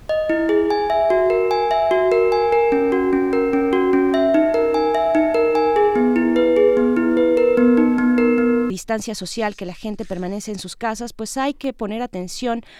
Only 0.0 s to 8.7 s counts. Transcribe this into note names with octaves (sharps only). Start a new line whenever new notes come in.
D#5
E4
G#4
G#5
E5
F#4
A#4
G#5
E5
F#4
A#4
G#5
A#4
C#4
F#4
C#4
A#4
C#4
F#4
C#4
E5
D#4
A#4
G#5
E5
D#4
A#4
G#5
G#4
B3
E4
B4
G#4
B3
E4
B4
A#4
B3
D#4
B3
A#4
B3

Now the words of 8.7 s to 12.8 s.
distancia social que la gente permanece en sus casas, pues hay que poner atención